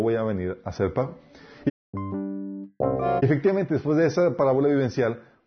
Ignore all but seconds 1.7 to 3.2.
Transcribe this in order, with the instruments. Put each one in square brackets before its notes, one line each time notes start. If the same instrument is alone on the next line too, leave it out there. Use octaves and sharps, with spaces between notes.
[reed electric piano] G2 D4 C6
G3 D4
[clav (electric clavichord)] C2 C4 [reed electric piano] A2 C#4
[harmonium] F#3 F4 [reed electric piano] D6